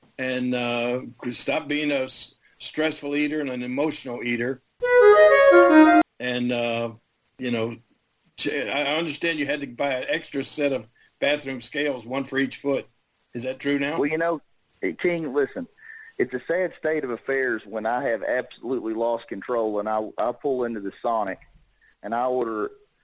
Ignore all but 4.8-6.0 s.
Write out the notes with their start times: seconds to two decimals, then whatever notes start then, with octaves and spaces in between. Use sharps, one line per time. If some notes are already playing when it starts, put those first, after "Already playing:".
4.82 B4
5.00 G#4
5.15 D#5
5.30 C#5
5.51 F4
5.68 D#4
5.86 F5